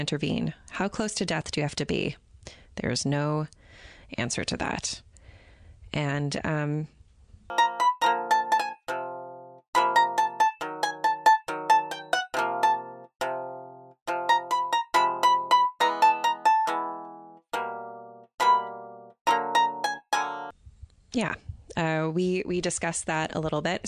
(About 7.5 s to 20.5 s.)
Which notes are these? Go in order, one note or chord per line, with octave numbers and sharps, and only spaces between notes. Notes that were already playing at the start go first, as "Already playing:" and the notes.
Already playing: F3 A#3
A#5
B5
D3 F3 A#3 A#5
A5
A5
G#5
C3 F3
C3 F3 A#3 B5
A#5
A5
A5
D#3 F#3
G#5
A5
A5
D#3 F#3
A5
G5
F#5
C3 F3 A#3
A5
C3 F3
C3 F3
A#5
B5
A#5
C3 F3 G#3 B5
B5
B5
E3 G#3 B3 A#5
A5
A#5
A5
E3 G#3 B3
B2 G3 A#3
B2 G3 A#3 B5
D3 F#3 A#3 A#5
A#5
G#5
D3 F#3 A#3 G#5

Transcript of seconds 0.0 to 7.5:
intervene. How close to death do you have to be? There is no answer to that. And um,